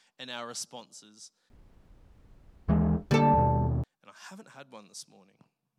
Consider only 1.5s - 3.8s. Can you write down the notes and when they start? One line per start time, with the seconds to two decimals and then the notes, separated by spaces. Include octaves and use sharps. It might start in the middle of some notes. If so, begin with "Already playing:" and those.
2.68 D#2 E3 G#3
3.11 D3 G3 A#3 A4
3.33 D#2 B2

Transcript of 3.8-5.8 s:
And I haven't had one this morning.